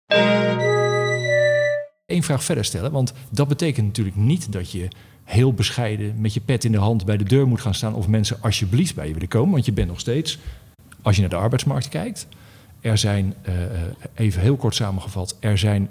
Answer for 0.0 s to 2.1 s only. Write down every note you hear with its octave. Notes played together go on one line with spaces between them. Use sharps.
B2 F#3 G#3 A#4 D#5
G#4 B6
D5